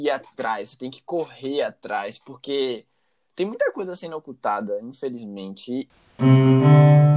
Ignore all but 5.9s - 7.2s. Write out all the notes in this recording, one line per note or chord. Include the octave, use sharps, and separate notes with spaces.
C3
D3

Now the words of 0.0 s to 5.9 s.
ir atrás, você tem que correr atrás, porque tem muita coisa sendo ocultada, infelizmente.